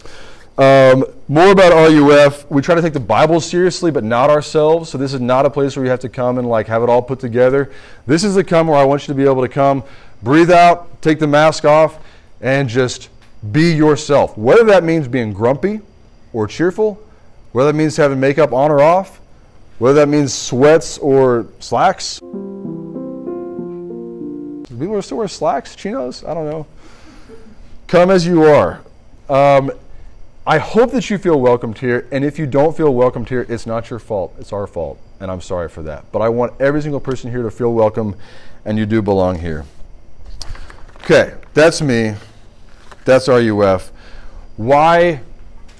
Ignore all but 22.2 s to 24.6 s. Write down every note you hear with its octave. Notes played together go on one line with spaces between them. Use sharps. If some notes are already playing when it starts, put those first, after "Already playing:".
Already playing: C4 F4
G3
E3
C4
F4
F3
A#3
D3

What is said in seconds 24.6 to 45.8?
People still wear slacks, chinos? I don't know. Come as you are. Um, I hope that you feel welcomed here, and if you don't feel welcomed here, it's not your fault. It's our fault, and I'm sorry for that. But I want every single person here to feel welcome, and you do belong here. Okay, that's me. That's RUF. Why